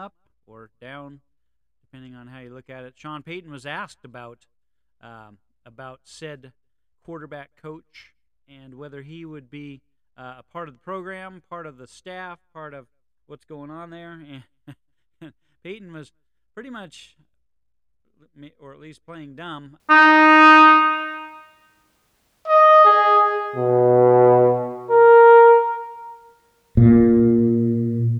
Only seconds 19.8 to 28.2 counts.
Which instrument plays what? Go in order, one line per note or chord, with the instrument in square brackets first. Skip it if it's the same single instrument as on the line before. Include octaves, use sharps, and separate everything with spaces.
[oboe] D#4
[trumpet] D#5
G#4
[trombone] B2
A#4
[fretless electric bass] A#2